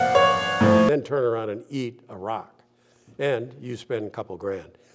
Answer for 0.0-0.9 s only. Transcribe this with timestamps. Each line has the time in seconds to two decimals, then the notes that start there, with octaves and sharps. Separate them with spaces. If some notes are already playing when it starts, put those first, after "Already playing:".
Already playing: A#2 F3 F5 F#5
0.15 C#5
0.61 A2 F3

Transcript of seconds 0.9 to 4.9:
then turn around and eat a rock. And you spend a couple grand.